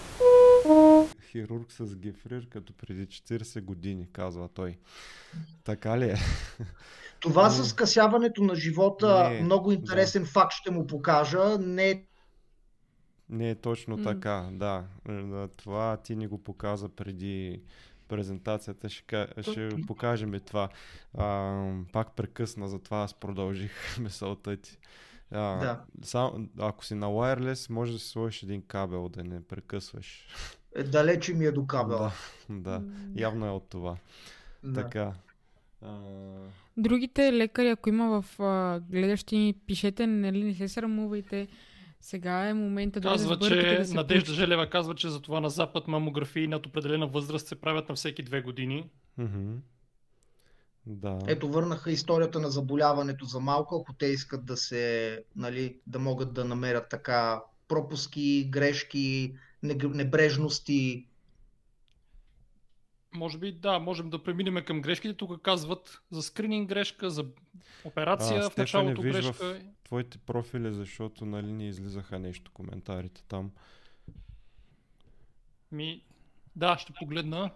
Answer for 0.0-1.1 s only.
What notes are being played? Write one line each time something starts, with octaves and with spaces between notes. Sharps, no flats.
B4
D#4